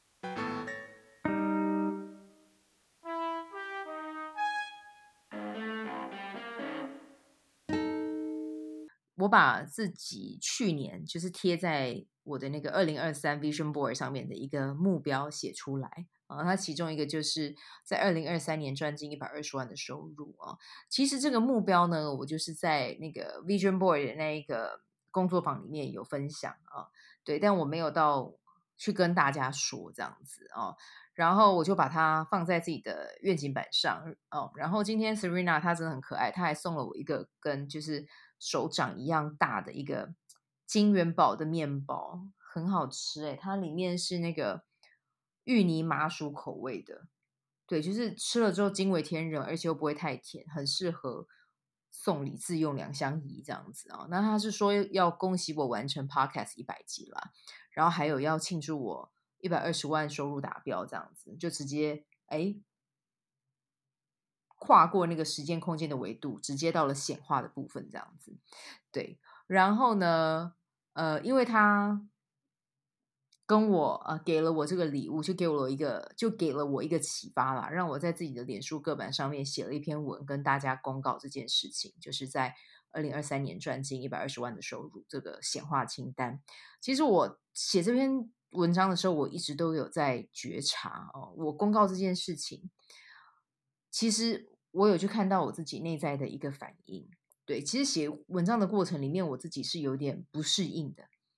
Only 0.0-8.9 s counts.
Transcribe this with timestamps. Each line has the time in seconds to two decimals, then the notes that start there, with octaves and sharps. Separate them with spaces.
0.23 F#3 B4 G5
0.36 G#1 A2 B3 A4 C#6 A6
0.67 C#5 A6 A#6
1.25 G3 D#4
3.06 E4
3.53 G4
3.86 D#4
4.36 G#5
5.33 G#2
5.55 A3
5.85 C2
6.13 G3
6.36 A#3
6.59 D#3 C#4
7.69 D#4 A4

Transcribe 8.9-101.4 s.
我把自己去年就是贴在。我的那个二零二三 Vision Board 上面的一个目标写出来 啊，它其中一个就是在二零二三年赚进一百二十万的收入啊。其实这个目标呢，我就是在那个 Vision Board 的那一个工作坊里面有分享啊，对，但我没有到去跟大家说这样子哦。然后我就把它放在自己的愿景板上哦。然后今天 Serena 她真的很可爱，她还送了我一个跟就是 手掌一样大的一个金元宝的面包，很好吃诶，它里面是那个芋泥麻薯口味的，对，就是吃了之后惊为天人，而且又不会太甜，很适合送礼自用两相宜这样子啊。那他是说要恭喜我完成 Podcast 一百集啦，然后还有要庆祝我。一百二十万收入达标，这样子就直接哎，跨过那个时间空间的维度，直接到了显化的部分，这样子。对，然后呢，呃，因为他跟我呃给了我这个礼物，就给我一个，就给了我一个启发啦，让我在自己的脸书个版上面写了一篇文，跟大家公告这件事情，就是在二零二三年赚进一百二十万的收入这个显化清单。其实我写这篇。文章的时候，我一直都有在觉察哦。我公告这件事情，其实我有去看到我自己内在的一个反应。对，其实写文章的过程里面，我自己是有点不适应的。